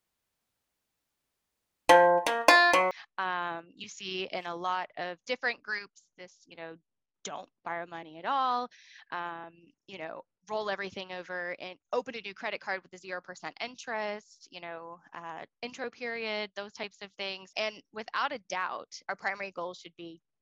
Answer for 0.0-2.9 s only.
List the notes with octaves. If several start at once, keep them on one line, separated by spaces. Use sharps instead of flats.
F3
A#3
F4
F#3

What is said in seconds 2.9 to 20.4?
Um, you see in a lot of different groups this you know don't borrow money at all um, you know roll everything over and open a new credit card with a 0% interest you know uh, intro period those types of things. And without a doubt our primary goal should be